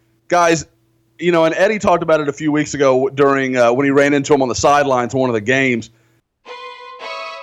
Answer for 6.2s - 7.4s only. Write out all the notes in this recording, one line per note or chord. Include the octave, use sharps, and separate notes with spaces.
B4 C6
C#5 E5 B5 C#6 D#6